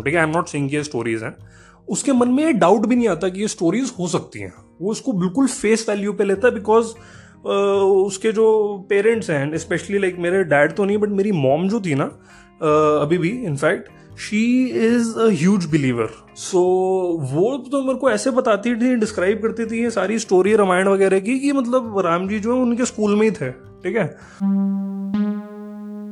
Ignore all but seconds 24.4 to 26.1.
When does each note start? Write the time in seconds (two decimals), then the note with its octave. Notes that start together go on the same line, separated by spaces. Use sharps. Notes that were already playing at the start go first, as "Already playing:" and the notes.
Already playing: G3
25.14 G#3